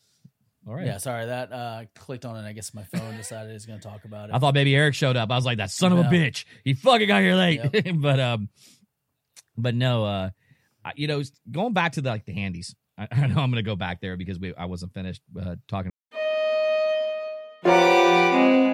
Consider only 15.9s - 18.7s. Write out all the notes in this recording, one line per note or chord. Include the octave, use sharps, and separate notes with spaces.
D#5
F3 F4 G4 B4 C#5 F#5 A#5 D6
G#3 C4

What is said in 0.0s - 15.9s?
all right. Yeah, sorry that uh, clicked on it. I guess my phone decided it's going to talk about it. I thought maybe Eric showed up. I was like, that son of a bitch. He fucking got here late. but um, but no. Uh, you know, going back to the, like the handies. I, I know I'm gonna go back there because we I wasn't finished uh, talking